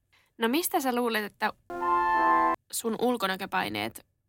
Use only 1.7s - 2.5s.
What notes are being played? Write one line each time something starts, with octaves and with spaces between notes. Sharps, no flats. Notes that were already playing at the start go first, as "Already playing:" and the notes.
Already playing: C4 F4
A5 C6
B3 E4 G4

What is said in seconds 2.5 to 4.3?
sun ulkonäköpaineet